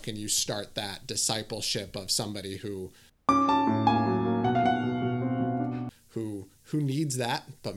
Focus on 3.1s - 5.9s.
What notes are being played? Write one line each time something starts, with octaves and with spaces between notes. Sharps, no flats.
C#4 D6
C#4 A5
A2
A#3 G#5
F#3
A#3
B2 F#5
F5
B2 F#5
B2
B2
C4
B2
D4